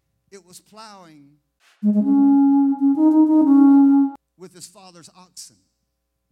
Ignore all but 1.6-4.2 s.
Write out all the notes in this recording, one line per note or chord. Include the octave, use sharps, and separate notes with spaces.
G#3
G#3
C#4
C#4
D#4
D#4
D#4
C#4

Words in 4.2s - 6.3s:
with his father's oxen.